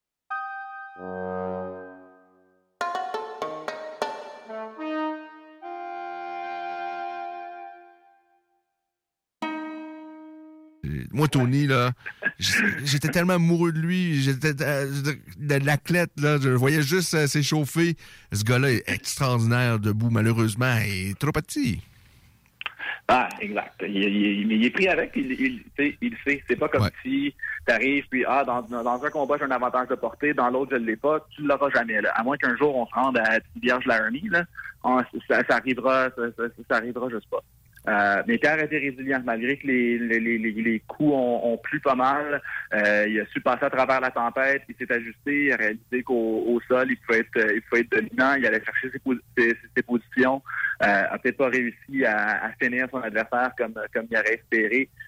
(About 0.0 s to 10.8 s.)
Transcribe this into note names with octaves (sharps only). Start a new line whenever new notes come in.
G5 D#6 G6
F#2
F4
F#4
A4
D#3
D#4
D4
A3
D#4
F4 G5
D#4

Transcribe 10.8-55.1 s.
moi, Tony, là, j'étais tellement amoureux de lui. J'étais de l'athlète, là. Je voyais juste s'échauffer. Ce gars-là est extraordinaire debout. Malheureusement, il est trop petit. Ah, exact. Il, il, il est pris avec, il, il, il sait. C'est pas comme si tu arrives, puis ah, dans, dans un combat, j'ai un avantage de portée, dans l'autre, je ne l'ai pas, tu ne l'auras jamais. Là. À moins qu'un jour, on se rende à Vierge Laramie, là, ça, ça, arrivera, ça, ça, ça arrivera juste pas. Euh, mais Pierre a été résilient, malgré que les, les, les, les coups ont, ont plu pas mal. Euh, il a su passer à travers la tempête, il s'est ajusté, il a réalisé qu'au au sol, il pouvait être il pouvait être dominant, il allait chercher ses, ses, positions. Euh, a peut-être pas réussi à, à, finir son adversaire comme, comme il aurait espéré